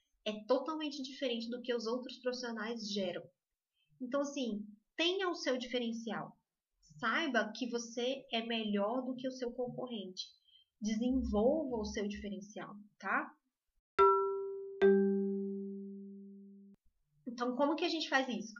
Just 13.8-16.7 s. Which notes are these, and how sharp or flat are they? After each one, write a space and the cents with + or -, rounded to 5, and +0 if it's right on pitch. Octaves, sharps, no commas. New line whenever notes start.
G4 +0 B5 -30 E6 +35
G3 +25 G4 -5